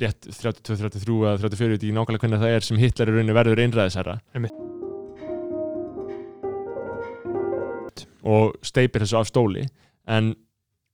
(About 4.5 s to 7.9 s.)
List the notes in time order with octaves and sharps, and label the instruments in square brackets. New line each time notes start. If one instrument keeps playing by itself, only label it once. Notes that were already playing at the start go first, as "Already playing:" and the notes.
Already playing: [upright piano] D#4
F4
G4
D#4
F4
D#4
F4
F4
G4
G4
A#4
C5
A#4
F4
G4
C5
A#4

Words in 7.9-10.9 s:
Og steipir þessu af stóli. En